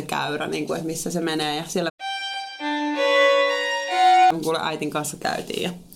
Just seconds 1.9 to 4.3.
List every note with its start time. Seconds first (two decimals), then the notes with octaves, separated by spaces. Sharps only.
2.01 G5
2.60 D4
2.94 B4 C#5
3.48 A#5
3.89 F4 F#5